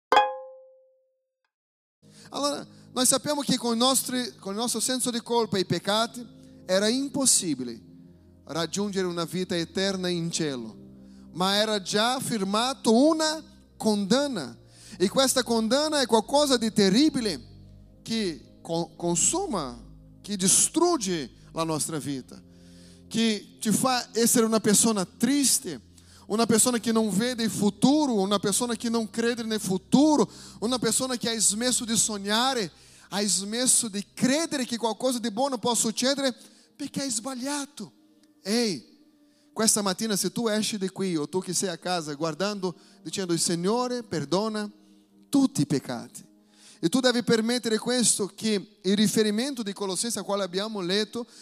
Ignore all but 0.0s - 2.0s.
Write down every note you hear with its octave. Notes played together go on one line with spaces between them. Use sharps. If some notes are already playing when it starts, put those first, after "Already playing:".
C5 G#5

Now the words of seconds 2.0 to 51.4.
Allora, noi sappiamo che con, nostri, con il nostro senso di colpa e i peccati era impossibile raggiungere una vita eterna in cielo, ma era già firmato una condanna. E questa condanna è qualcosa di terribile che consuma, che distrugge la nostra vita, che ti fa essere una persona triste, una persona che non vede il futuro, una persona che non crede nel futuro, una persona che ha smesso di sognare, ha smesso di credere che qualcosa di buono possa succedere perché è sbagliato. Ehi, questa mattina se tu esci di qui o tu che sei a casa guardando, dicendo il Signore perdona tutti i peccati. E tu devi permettere questo, che il riferimento di Colossensi a quale abbiamo letto